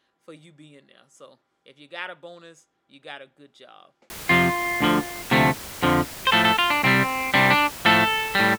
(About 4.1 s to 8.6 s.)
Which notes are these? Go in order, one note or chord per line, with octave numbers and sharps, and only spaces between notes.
F2 C3 F3 F4
D2 D3 F3
D2 C3 F3 A3
F2 D3 F3
C5
A2 F3 A3 A4
A4
F4
D4
C2 C3 G3 C4
C2 C3 G3 D4
D4
A2 F3 A3 A4
A2 G3